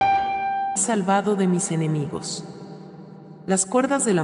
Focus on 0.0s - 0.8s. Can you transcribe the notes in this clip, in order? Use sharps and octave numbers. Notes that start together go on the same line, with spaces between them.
G5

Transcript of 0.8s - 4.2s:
salvado de mis enemigos. Las cuerdas de la